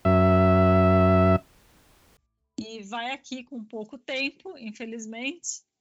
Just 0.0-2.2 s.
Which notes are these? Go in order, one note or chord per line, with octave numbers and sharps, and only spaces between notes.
F#2 E5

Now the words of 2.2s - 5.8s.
e vai aqui com pouco tempo, infelizmente.